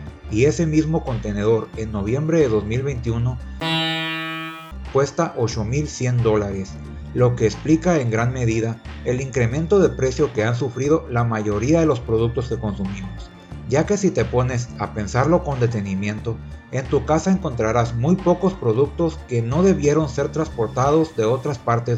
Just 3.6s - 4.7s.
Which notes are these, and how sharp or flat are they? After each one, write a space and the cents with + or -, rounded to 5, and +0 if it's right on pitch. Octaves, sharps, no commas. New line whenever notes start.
E3 -40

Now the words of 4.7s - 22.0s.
cuesta 8.100 dólares, lo que explica en gran medida el incremento de precio que han sufrido la mayoría de los productos que consumimos, ya que si te pones a pensarlo con detenimiento, en tu casa encontrarás muy pocos productos que no debieron ser transportados de otras partes